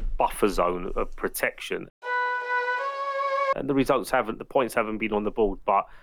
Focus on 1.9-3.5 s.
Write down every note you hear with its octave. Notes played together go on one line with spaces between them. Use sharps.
B4
B4
C#5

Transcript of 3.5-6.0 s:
And the results haven't, the points haven't been on the board, but